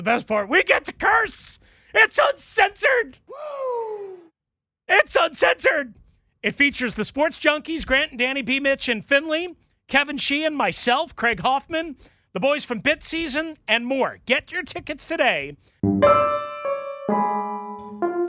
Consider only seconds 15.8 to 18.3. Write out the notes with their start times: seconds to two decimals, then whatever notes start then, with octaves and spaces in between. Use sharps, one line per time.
15.83 G2
16.02 D5 C6 E6
16.65 C#5
17.09 G#3 G#4 B5
18.02 F4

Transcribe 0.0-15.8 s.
The best part, we get to curse. It's uncensored. Woo! It's uncensored. It features the sports junkies, Grant and Danny B. Mitch and Finley, Kevin Sheehan, myself, Craig Hoffman, the boys from Bit Season, and more. Get your tickets today